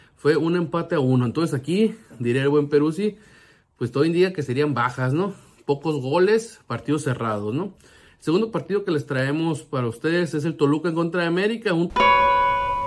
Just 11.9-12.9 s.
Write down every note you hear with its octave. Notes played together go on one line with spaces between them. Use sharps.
B4 C#5